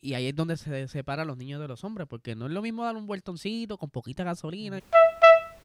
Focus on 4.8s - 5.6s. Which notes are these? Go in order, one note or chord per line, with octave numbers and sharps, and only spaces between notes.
E5
E5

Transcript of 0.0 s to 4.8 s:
y ahí es donde se separan los niños de los hombres, porque no es lo mismo dar un vueltoncito con poquita gasolina